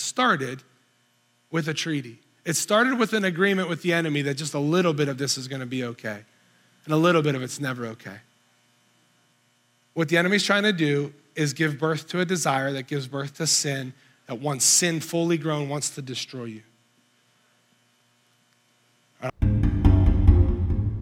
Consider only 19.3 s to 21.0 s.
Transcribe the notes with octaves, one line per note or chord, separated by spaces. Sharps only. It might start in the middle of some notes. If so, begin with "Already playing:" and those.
G#2
F#2
F#2
F#2
F2
F#2
G#2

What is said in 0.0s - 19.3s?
started with a treaty. It started with an agreement with the enemy that just a little bit of this is going to be okay, and a little bit of it's never okay. What the enemy's trying to do is give birth to a desire that gives birth to sin, that once sin fully grown wants to destroy you. And